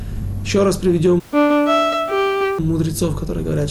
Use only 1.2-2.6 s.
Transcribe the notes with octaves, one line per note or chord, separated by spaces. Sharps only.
D4
E5
G4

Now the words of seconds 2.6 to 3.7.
мудрецов, которые говорят,